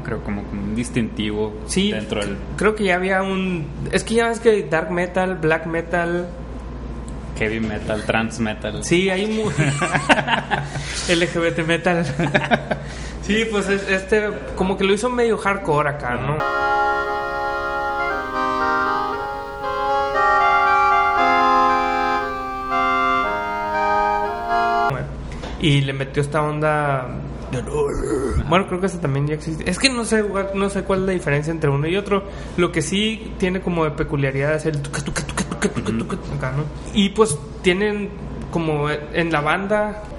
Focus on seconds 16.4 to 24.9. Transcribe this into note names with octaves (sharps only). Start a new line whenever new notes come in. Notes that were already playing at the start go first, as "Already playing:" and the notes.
Already playing: C#4 F4 G#4 D#5
C#4 F4 G#4
F5
C4 D#4 G4 G5
G5
A#4
G#4
C#4 G#4 A#4
C5
C#5
C#4 G4 D#5
F5
G5
F5
C4 F4 G#4 F5
G5
C4 G4
F5
G#3 D#4 G#4
G5
A#3 F4 G#4 G#5
G#5